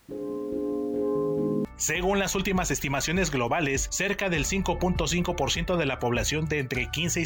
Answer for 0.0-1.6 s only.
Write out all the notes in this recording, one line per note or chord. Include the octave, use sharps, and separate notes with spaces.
D4 F4 G#4 C5
B3
D4 F4 G#4 C5
B3
D4 F4 G#4 C5
D#3
G#3 B3 D#4 F#4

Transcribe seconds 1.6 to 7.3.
Según las últimas estimaciones globales, cerca del 5.5% de la población de entre 15 y